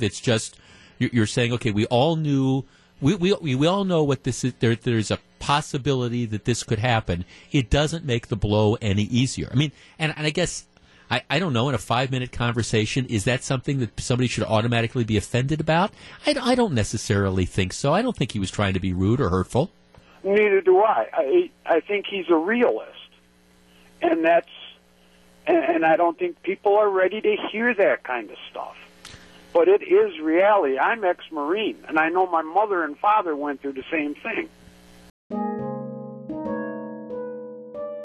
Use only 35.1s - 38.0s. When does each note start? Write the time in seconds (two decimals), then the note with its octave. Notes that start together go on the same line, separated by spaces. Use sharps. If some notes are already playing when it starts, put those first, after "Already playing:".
35.30 G#3 A#3 G#4 D#5
35.59 C#3 C5
36.29 D#4
36.45 A3 B4 C#5
37.10 B4
37.75 D5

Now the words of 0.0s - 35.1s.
It's just you're, you're saying, okay, we all knew, we, we we we all know what this is. There, there's a possibility that this could happen. It doesn't make the blow any easier. I mean, and, and I guess. I, I don't know, in a five minute conversation, is that something that somebody should automatically be offended about? I, I don't necessarily think so. I don't think he was trying to be rude or hurtful. Neither do I. I I think he's a realist, and that's and, I don't think people are ready to hear that kind of stuff. But it is reality. I'm ex-marine, and I know my mother and father went through the same thing.